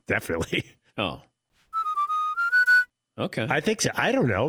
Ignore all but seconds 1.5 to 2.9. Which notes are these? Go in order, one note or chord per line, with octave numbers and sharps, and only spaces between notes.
E6
D#6
D6
D#6
F6
F#6
F#6